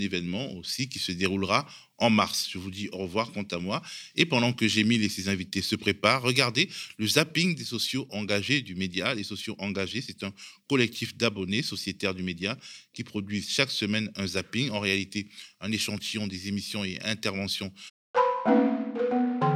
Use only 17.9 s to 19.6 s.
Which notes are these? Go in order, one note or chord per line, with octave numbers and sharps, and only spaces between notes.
B4 C5 A5 B5 C6
A3 A#3 C4 C#4 D#4 B4
A#4 B4
B3
D3 E3 G5 C6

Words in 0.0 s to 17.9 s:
événement aussi qui se déroulera en mars. Je vous dis au revoir quant à moi. Et pendant que Gémile et ses invités se préparent, regardez le zapping des sociaux engagés du média. Les sociaux engagés, c'est un collectif d'abonnés sociétaires du média qui produisent chaque semaine un zapping. En réalité, un échantillon des émissions et interventions